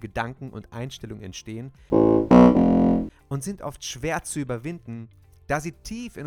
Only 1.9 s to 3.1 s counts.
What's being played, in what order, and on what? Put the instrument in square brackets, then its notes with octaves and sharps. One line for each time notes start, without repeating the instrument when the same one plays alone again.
[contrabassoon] A1
B1
F1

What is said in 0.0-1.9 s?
Gedanken und Einstellungen entstehen